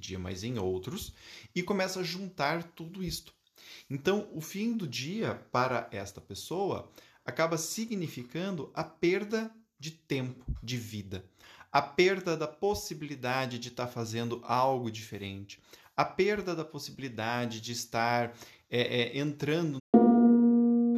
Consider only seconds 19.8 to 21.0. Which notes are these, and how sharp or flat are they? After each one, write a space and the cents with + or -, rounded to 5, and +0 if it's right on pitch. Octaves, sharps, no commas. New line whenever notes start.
A#3 +30